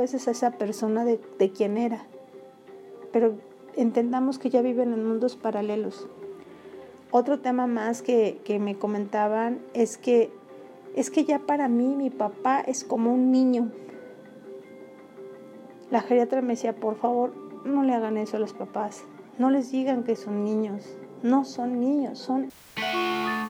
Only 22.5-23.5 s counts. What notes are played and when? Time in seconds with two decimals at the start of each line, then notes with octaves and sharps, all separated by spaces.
22.78 A3 E5 F#5 B6
22.93 F4 C#6
23.24 C#6 D#6 A6